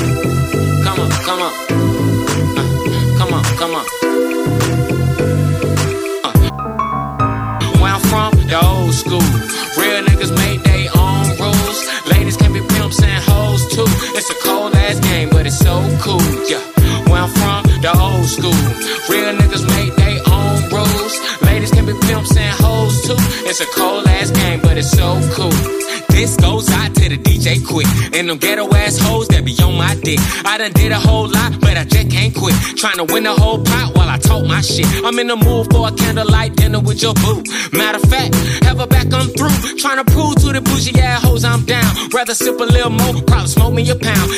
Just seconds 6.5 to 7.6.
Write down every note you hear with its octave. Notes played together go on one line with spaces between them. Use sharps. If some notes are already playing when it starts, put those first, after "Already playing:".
Already playing: C#2
D#6
A3
C#6
C#2
A1 D#6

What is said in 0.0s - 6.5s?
Come on, come on. Come on, come on. Uh,